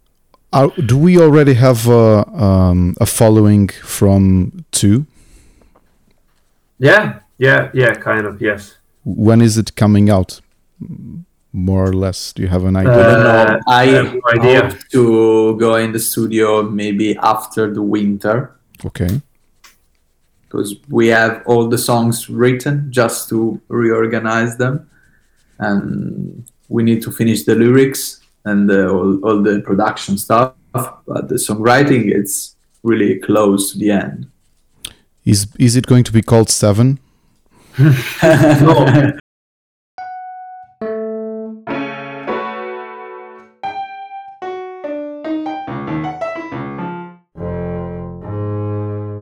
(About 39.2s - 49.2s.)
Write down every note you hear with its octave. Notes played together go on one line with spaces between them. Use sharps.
F#5
A3
C#3 A3 C#4
A3 F#4 B4 C#5
G5
F#4
D4
D#4
G5
C#2
D#2
F#5
E5
E4
C#2
F3
F1 F2
G#2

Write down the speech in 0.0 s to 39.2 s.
Uh, do we already have uh, um, a following from two? Yeah, yeah, yeah. Kind of. Yes. When is it coming out? More or less, do you have an idea? Uh, I I have no idea. hope to go in the studio maybe after the winter okay. because we have all the songs written just to reorganize them, and we need to finish the lyrics and the, all, all the production stuff. But the songwriting, it's really close to the end. Is is it going to be called Seven? No,